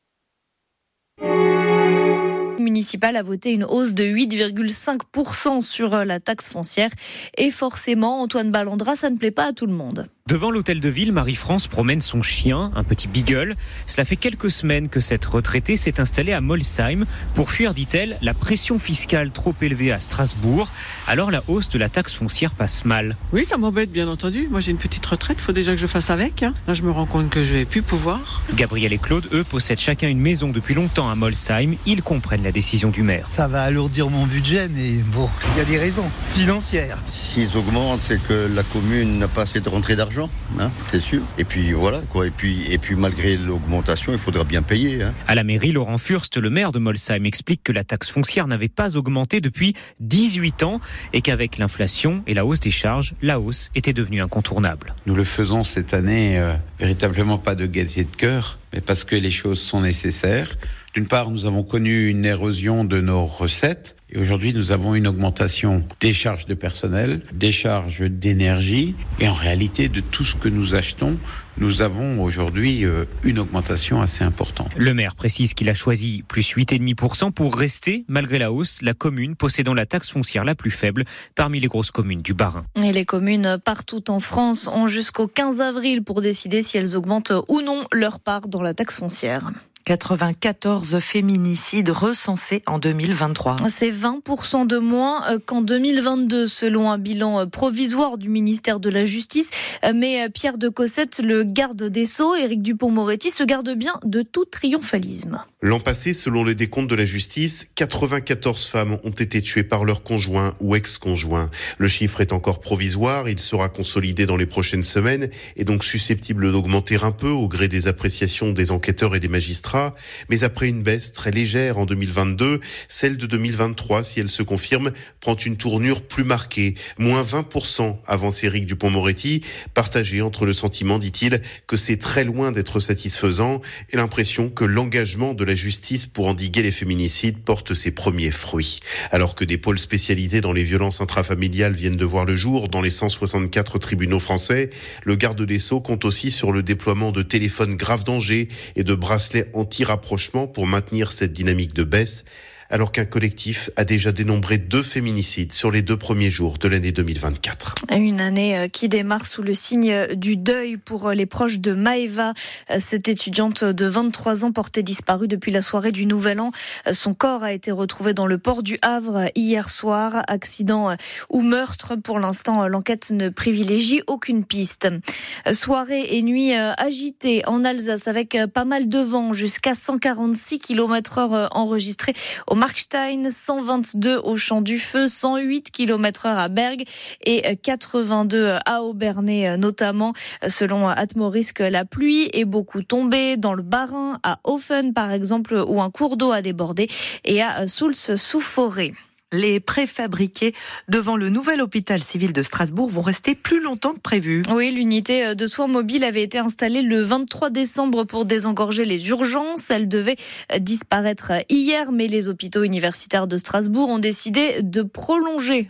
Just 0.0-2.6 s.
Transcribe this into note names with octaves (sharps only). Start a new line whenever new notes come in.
F3 D4 F#4 G#4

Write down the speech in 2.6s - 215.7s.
municipal a voté une hausse de 8,5% sur la taxe foncière. Et forcément, Antoine Ballandra, ça ne plaît pas à tout le monde. Devant l'hôtel de ville, Marie-France promène son chien, un petit beagle. Cela fait quelques semaines que cette retraitée s'est installée à Molsheim pour fuir, dit-elle, la pression fiscale trop élevée à Strasbourg. Alors la hausse de la taxe foncière passe mal. Oui, ça m'embête bien entendu. Moi j'ai une petite retraite, il faut déjà que je fasse avec. Hein. Là je me rends compte que je vais plus pouvoir. Gabriel et Claude, eux, possèdent chacun une maison depuis longtemps à Molsheim. Ils comprennent la décision du maire. Ça va alourdir mon budget, mais bon, il y a des raisons financières. S'ils augmentent, c'est que la commune n'a pas assez de rentrée d'argent. Hein, c'est sûr. Et puis voilà quoi. Et puis et puis malgré l'augmentation, il faudra bien payer. Hein. À la mairie, Laurent Furst, le maire de Molsheim, explique que la taxe foncière n'avait pas augmenté depuis 18 ans et qu'avec l'inflation et la hausse des charges, la hausse était devenue incontournable. Nous le faisons cette année euh, véritablement pas de gazier de cœur, parce que les choses sont nécessaires. D'une part, nous avons connu une érosion de nos recettes et aujourd'hui, nous avons une augmentation des charges de personnel, des charges d'énergie et en réalité de tout ce que nous achetons. Nous avons aujourd'hui euh, une augmentation assez importante. Le maire précise qu'il a choisi plus 8,5% pour rester, malgré la hausse, la commune possédant la taxe foncière la plus faible parmi les grosses communes du Bas-Rhin. Et les communes partout en France ont jusqu'au 15 avril pour décider si elles augmentent ou non leur part dans la taxe foncière. 94 féminicides recensés en 2023. C'est 20% de moins euh, qu'en 2022 selon un bilan euh, provisoire du ministère de la Justice. Euh, mais Pierre de Cossette, le garde des Sceaux, Éric Dupont-Moretti, se garde bien de tout triomphalisme. L'an passé, selon les décomptes de la justice, 94 femmes ont été tuées par leur conjoint ou ex-conjoint. Le chiffre est encore provisoire, il sera consolidé dans les prochaines semaines et donc susceptible d'augmenter un peu au gré des appréciations des enquêteurs et des magistrats. Mais après une baisse très légère en 2022, celle de 2023, si elle se confirme, prend une tournure plus marquée. Moins 20%, avance Éric Dupont-Moretti, partagé entre le sentiment, dit-il, que c'est très loin d'être satisfaisant et l'impression que l'engagement de la justice pour endiguer les féminicides porte ses premiers fruits. Alors que des pôles spécialisés dans les violences intrafamiliales viennent de voir le jour dans les 164 tribunaux français, le garde des Sceaux compte aussi sur le déploiement de téléphones grave danger et de bracelets anti-rapprochement pour maintenir cette dynamique de baisse alors qu'un collectif a déjà dénombré deux féminicides sur les deux premiers jours de l'année 2024. Une année euh, qui démarre sous le signe du deuil pour euh, les proches de Maeva, euh, cette étudiante de 23 ans portée disparue depuis la soirée du Nouvel An. Son corps a été retrouvé dans le port du Havre hier soir. Accident ou meurtre, pour l'instant, l'enquête ne privilégie aucune piste. Soirée et nuit agitée en Alsace avec pas mal de vent, jusqu'à 146 km heure enregistrés Markstein, 122 au Champ du Feu, 108 km heure à Berg et 82 à Aubernay notamment. Selon Atmorisk, la pluie est beaucoup tombée dans le Bas-Rhin, à Offen par exemple, où un cours d'eau a débordé et à Souls sous forêt les préfabriqués devant le nouvel hôpital civil de Strasbourg vont rester plus longtemps que prévu. Oui, l'unité de soins mobile avait été installée le 23 décembre pour désengorger les urgences. Elle devait disparaître hier, mais les hôpitaux universitaires de Strasbourg ont décidé de prolonger